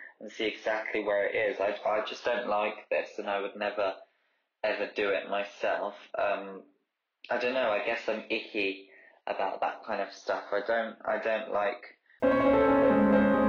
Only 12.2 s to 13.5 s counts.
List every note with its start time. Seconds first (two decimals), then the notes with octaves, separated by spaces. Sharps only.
12.22 C#4 C5
12.31 C#5
12.40 C#4 C5
12.53 A4
12.68 C#4
12.82 C5
12.90 G#3
13.12 C#4 C5
13.33 G#3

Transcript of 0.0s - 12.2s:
and see exactly where it is. I, I just don't like this and I would never ever do it myself. Um, I don't know, I guess I'm icky about that kind of stuff. I don't, I don't like